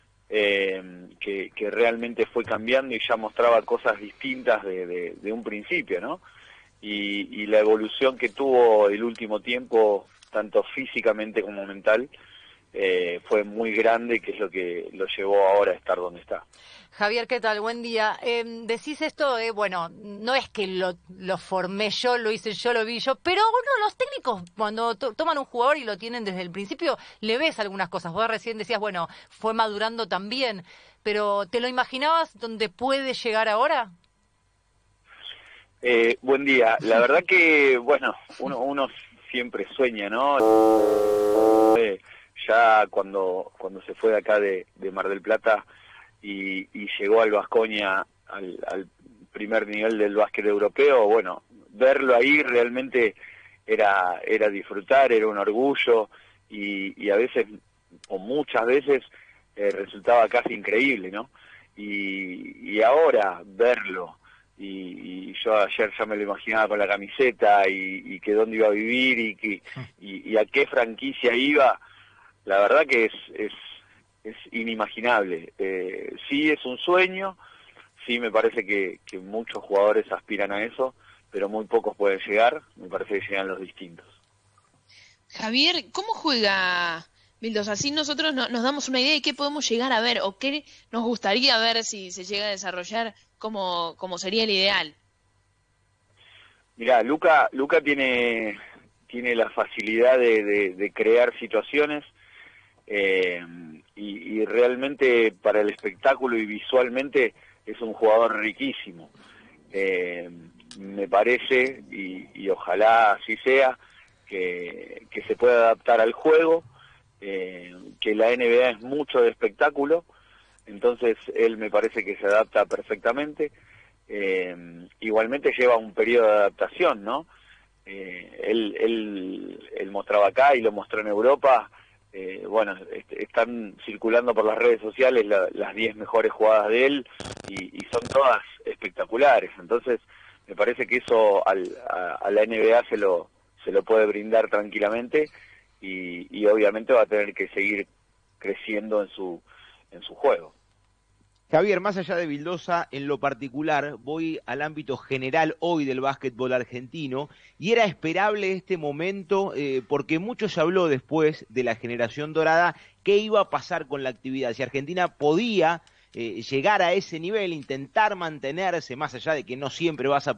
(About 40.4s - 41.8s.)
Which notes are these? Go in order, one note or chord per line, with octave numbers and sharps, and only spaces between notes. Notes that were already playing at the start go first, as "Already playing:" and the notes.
Already playing: A2
G#2
A2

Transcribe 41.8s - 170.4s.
Eh, ya cuando, cuando se fue de acá de, de Mar del Plata y, y llegó al Vascoña al, primer nivel del básquet europeo, bueno, verlo ahí realmente era, era disfrutar, era un orgullo y, a veces, o muchas veces, eh, resultaba casi increíble, ¿no? Y, ahora verlo, y, yo ayer ya me lo imaginaba con la camiseta y, que dónde iba a vivir y, que, y, a qué franquicia iba, la verdad que es, es, es inimaginable. Eh, sí es un sueño, sí me parece que, muchos jugadores aspiran a eso, pero muy pocos pueden llegar, me parece que llegan los distintos. Javier, ¿cómo juega Vildos? Así nosotros nos damos una idea de qué podemos llegar a ver o qué nos gustaría ver si se llega a desarrollar como, como sería el ideal. Mira, Luca, Luca tiene, tiene la facilidad de, crear situaciones eh, y, y, realmente para el espectáculo y visualmente es un jugador riquísimo. Eh, me parece, y, ojalá así sea, que, se pueda adaptar al juego, eh, que la NBA es mucho de espectáculo, entonces él me parece que se adapta perfectamente. Eh, igualmente lleva un periodo de adaptación, ¿no? él, él, él mostraba acá y lo mostró en Europa eh, bueno, están circulando por las redes sociales las 10 mejores jugadas de él y, son todas espectaculares. Entonces, me parece que eso a, la NBA se lo, se lo puede brindar tranquilamente y, obviamente va a tener que seguir creciendo en su, en su juego. Javier, más allá de Vildosa, en lo particular, voy al ámbito general hoy del básquetbol argentino y era esperable este momento eh, porque mucho se habló después de la generación dorada qué iba a pasar con la actividad, si Argentina podía eh, llegar a ese nivel, intentar mantenerse, más allá de que no siempre vas a